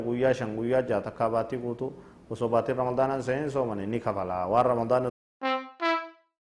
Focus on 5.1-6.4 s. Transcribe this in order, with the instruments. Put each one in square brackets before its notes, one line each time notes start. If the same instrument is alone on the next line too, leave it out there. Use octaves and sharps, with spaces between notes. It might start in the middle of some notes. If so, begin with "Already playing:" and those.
[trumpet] C4
E4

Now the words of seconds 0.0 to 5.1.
guyyaa shan guyyaa ramadaana seenin soomane ni kafala waan ramadaana